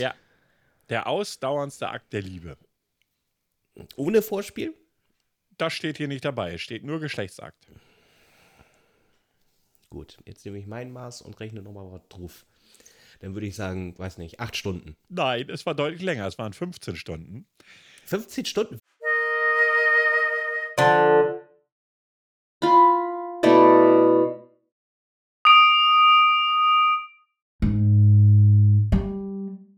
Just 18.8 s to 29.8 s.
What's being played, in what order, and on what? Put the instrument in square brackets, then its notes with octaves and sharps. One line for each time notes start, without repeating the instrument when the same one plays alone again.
[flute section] A#4 D#5
[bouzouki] D3 F3
[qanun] F4 B5
B2 A3 E4 D5
[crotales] D#6 D7
[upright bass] G#2
G3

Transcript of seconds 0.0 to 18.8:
Ja. Der ausdauerndste Akt der Liebe. Ohne Vorspiel? Das steht hier nicht dabei. Es steht nur Geschlechtsakt. Gut, jetzt nehme ich mein Maß und rechne nochmal was drauf. Dann würde ich sagen, weiß nicht, acht Stunden. Nein, es war deutlich länger. Es waren 15 Stunden. 15 Stunden?